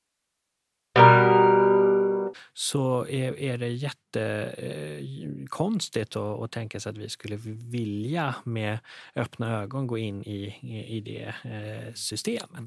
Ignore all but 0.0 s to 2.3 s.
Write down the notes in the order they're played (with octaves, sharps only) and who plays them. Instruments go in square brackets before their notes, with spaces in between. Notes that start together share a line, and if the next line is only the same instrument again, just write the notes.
[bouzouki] B2 G3 A#4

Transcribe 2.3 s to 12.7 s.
så är, är det jättekonstigt att, att tänka sig att vi skulle vilja med öppna ögon gå in i, i, i det eh, systemet.